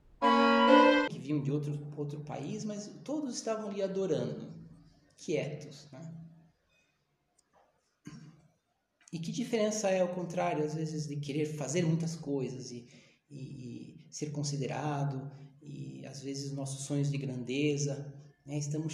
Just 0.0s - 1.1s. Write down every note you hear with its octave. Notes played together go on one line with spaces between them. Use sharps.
A#3 C#4 B5
D4 B4 C5